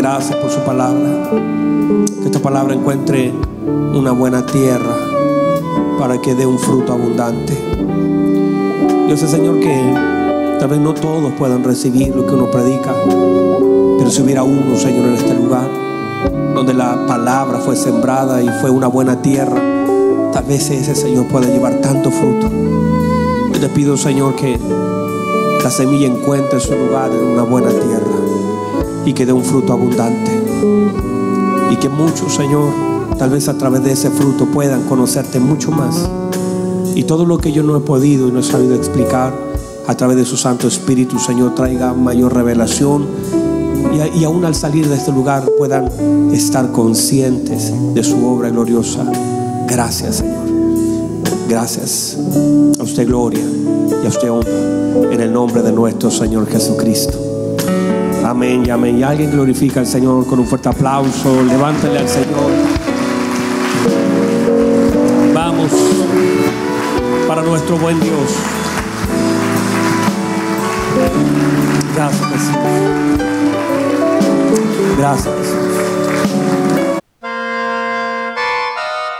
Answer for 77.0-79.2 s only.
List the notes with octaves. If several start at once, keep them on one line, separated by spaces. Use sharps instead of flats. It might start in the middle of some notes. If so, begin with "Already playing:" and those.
A#3 C5 F5
B4 D5 A5 C6 C#6
D#5 F5 F#5 E6 F6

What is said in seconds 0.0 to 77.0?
gracias por su palabra. Que esta palabra encuentre una buena tierra para que dé un fruto abundante. Yo sé, Señor, que tal vez no todos puedan recibir lo que uno predica, pero si hubiera uno, Señor, en este lugar, donde la palabra fue sembrada y fue una buena tierra, tal vez ese Señor pueda llevar tanto fruto te pido, Señor, que la semilla encuentre su lugar en una buena tierra y que dé un fruto abundante. Y que muchos, Señor, tal vez a través de ese fruto puedan conocerte mucho más. Y todo lo que yo no he podido y no he sabido explicar, a través de su Santo Espíritu, Señor, traiga mayor revelación. Y, y aún al salir de este lugar puedan estar conscientes de su obra gloriosa. Gracias, Señor. Gracias. A usted gloria y a usted honra en el nombre de nuestro Señor Jesucristo. Amén y amén. Y alguien glorifica al Señor con un fuerte aplauso. Levántele al Señor. Vamos para nuestro buen Dios. Gracias. Gracias.